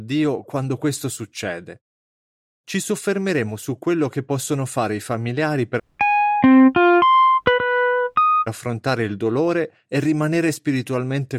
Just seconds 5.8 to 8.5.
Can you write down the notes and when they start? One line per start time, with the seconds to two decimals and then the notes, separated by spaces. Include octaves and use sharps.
6.01 G#5
6.44 C4
6.76 F4
7.02 C6
7.47 B4
7.60 B4
8.17 D#6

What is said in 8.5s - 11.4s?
affrontare il dolore e rimanere spiritualmente